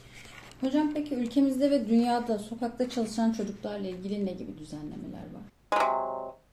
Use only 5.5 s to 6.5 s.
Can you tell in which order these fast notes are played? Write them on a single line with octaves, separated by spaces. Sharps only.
G#3 F#3 C3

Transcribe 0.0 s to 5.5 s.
Hocam peki ülkemizde ve dünyada sokakta çalışan çocuklarla ilgili ne gibi düzenlemeler var?